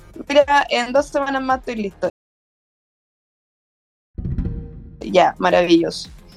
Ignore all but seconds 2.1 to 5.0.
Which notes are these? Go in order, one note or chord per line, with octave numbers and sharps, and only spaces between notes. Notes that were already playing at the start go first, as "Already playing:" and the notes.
B3
C#3
B3
C4
D#3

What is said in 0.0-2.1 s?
Mira, en dos semanas más estoy listo.